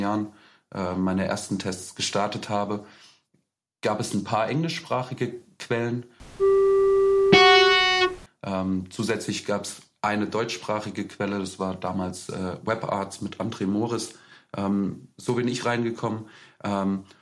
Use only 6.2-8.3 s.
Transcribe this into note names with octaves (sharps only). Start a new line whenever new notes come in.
G4
F#4